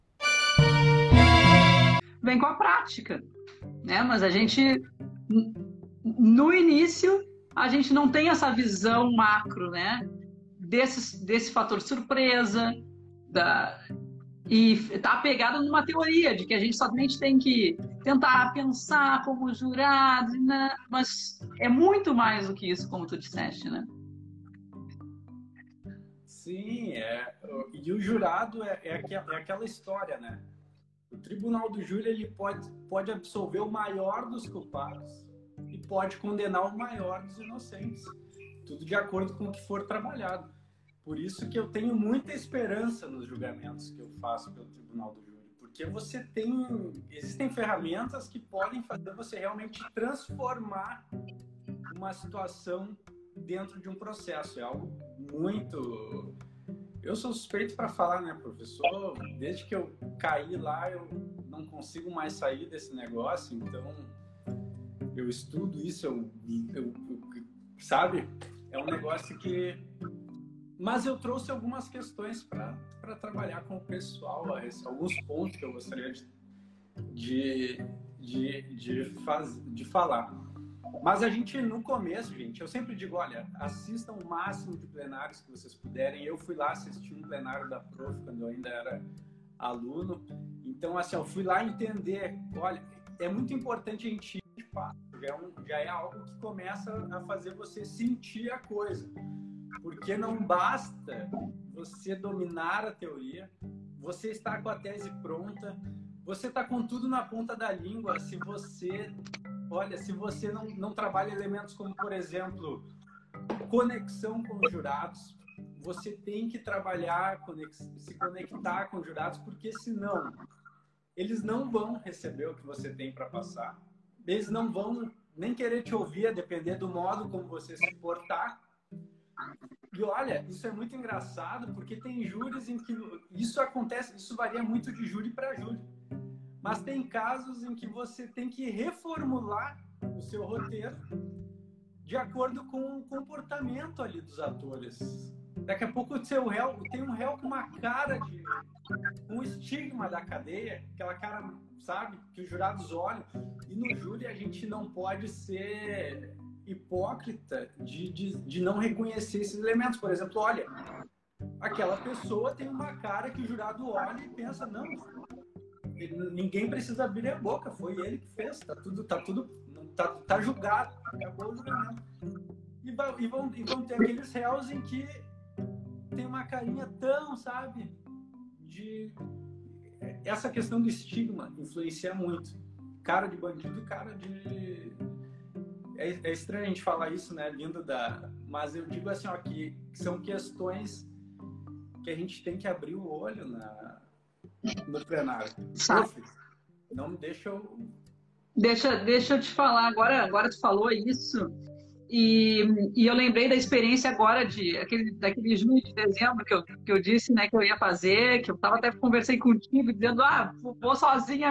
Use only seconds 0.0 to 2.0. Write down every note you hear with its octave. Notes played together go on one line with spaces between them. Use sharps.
D5 F#6 D7
D3 A#4
E2 A#2 B3 E4 C#5 F5
B2 F3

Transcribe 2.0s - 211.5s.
vem com a prática, né? Mas a gente, no início, a gente não tem essa visão macro, né? Desse, desse fator surpresa, da, e está apegada numa teoria de que a gente somente tem que tentar pensar como jurado, né? mas é muito mais do que isso, como tu disseste, né? Sim, é. E o jurado é, é, aquela, é aquela história, né? O tribunal do júri ele pode, pode absolver o maior dos culpados e pode condenar o maior dos inocentes. Tudo de acordo com o que for trabalhado. Por isso que eu tenho muita esperança nos julgamentos que eu faço pelo Tribunal do Júri, porque você tem existem ferramentas que podem fazer você realmente transformar uma situação dentro de um processo. É algo muito eu sou suspeito para falar, né, professor? Desde que eu caí lá, eu não consigo mais sair desse negócio, então eu estudo isso, eu, eu, eu sabe? É um negócio que mas eu trouxe algumas questões para trabalhar com o pessoal, alguns pontos que eu gostaria de, de, de, de, faz, de falar. Mas a gente, no começo, gente, eu sempre digo, olha, assistam o máximo de plenários que vocês puderem. Eu fui lá assistir um plenário da Prof quando eu ainda era aluno. Então, assim, eu fui lá entender, olha, é muito importante a gente ir de fato, já é, um, já é algo que começa a fazer você sentir a coisa. Porque não basta você dominar a teoria, você está com a tese pronta, você está com tudo na ponta da língua se você, olha, se você não, não trabalha elementos como, por exemplo, conexão com os jurados, você tem que trabalhar, se conectar com os jurados, porque senão eles não vão receber o que você tem para passar, eles não vão nem querer te ouvir, a depender do modo como você se portar. E olha, isso é muito engraçado, porque tem júris em que isso acontece, isso varia muito de júri para júri. Mas tem casos em que você tem que reformular o seu roteiro de acordo com o comportamento ali dos atores. Daqui a pouco o seu réu tem um réu com uma cara de um estigma da cadeia, aquela cara, sabe, que os jurados olham. E no júri a gente não pode ser hipócrita de, de, de não reconhecer esses elementos. Por exemplo, olha, aquela pessoa tem uma cara que o jurado olha e pensa, não, ninguém precisa abrir a boca, foi ele que fez, tá tudo, tá tudo, tá, tá julgado, acabou o julgamento. E, e, vão, e vão ter aqueles réus em que tem uma carinha tão, sabe, de essa questão do estigma influencia muito. Cara de bandido e cara de é, é, estranho a gente falar isso, né? Lindo da, mas eu digo assim, ó, que são questões que a gente tem que abrir o olho na no plenário. Prof, não me deixa eu... Deixa, deixa eu te falar, agora, agora tu falou isso, e, e, eu lembrei da experiência agora de aquele, daquele junho de dezembro que eu, que eu disse né, que eu ia fazer, que eu tava até conversei contigo dizendo, ah, vou sozinha